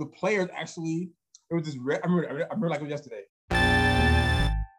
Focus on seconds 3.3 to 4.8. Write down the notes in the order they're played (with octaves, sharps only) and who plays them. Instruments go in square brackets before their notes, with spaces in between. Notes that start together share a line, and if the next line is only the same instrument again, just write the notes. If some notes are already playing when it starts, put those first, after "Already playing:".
[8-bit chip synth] A#1 A6 [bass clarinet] E2 [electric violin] G5 A5
[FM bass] D#2
G#1